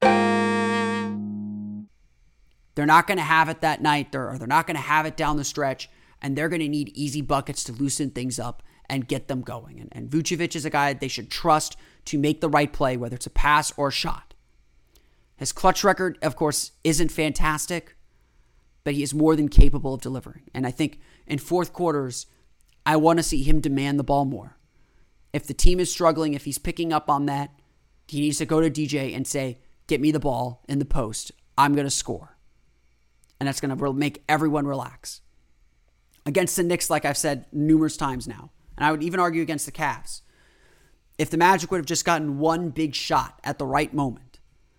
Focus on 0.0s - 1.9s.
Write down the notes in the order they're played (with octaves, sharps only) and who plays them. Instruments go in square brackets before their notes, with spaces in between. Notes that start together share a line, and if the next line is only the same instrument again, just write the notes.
[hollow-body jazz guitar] G#2 F4 [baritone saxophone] A#3 [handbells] C5 G5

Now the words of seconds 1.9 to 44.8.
They're not going to have it that night, or they're not going to have it down the stretch, and they're going to need easy buckets to loosen things up and get them going. And, and Vucevic is a guy that they should trust to make the right play, whether it's a pass or a shot. His clutch record, of course, isn't fantastic, but he is more than capable of delivering. And I think in fourth quarters, I want to see him demand the ball more. If the team is struggling, if he's picking up on that, he needs to go to DJ and say, Get me the ball in the post. I'm going to score and that's going to make everyone relax. Against the Knicks, like I've said numerous times now, and I would even argue against the Cavs, if the Magic would have just gotten one big shot at the right moment,